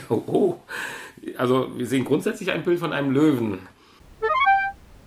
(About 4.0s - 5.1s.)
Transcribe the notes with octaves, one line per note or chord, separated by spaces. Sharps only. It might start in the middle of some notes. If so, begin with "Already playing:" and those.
A4
D#5
C6
C#6
G5